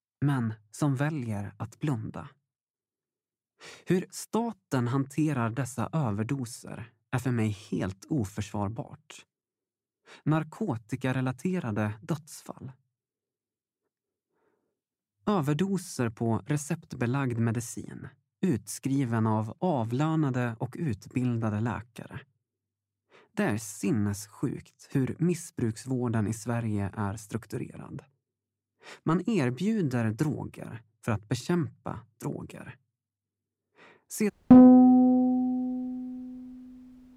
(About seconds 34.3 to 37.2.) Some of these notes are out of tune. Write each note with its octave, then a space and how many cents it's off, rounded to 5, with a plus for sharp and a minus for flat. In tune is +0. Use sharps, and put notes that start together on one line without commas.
B3 +40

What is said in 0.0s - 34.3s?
men som väljer att blunda. Hur staten hanterar dessa överdoser är för mig helt oförsvarbart. Narkotikarelaterade dödsfall. Överdoser på receptbelagd medicin utskriven av avlönade och utbildade läkare. Det är sinnessjukt hur missbruksvården i Sverige är strukturerad. Man erbjuder droger för att bekämpa droger. Se